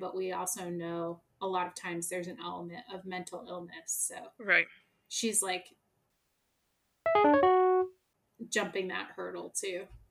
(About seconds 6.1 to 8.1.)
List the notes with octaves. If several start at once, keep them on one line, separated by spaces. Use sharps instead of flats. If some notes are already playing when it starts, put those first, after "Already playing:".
E5
G#4
D4
C#5
F#4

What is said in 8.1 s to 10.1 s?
jumping that hurdle too.